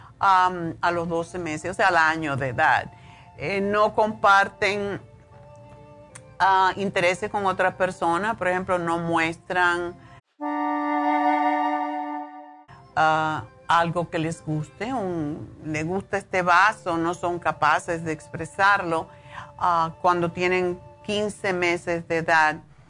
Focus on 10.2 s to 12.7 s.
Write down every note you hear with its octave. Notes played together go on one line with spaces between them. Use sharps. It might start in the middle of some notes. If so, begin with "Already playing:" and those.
D4 F#5 A#5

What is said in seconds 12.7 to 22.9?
ah, algo que les guste, un, le gusta este vaso, no son capaces de expresarlo ah, cuando tienen 15 meses de edad